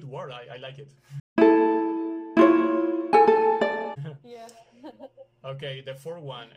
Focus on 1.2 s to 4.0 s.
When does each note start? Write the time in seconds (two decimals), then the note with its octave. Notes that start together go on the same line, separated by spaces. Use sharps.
1.38 E4 A4
2.37 E4 F4 C#5
3.13 A4 G#5
3.27 A4
3.61 D5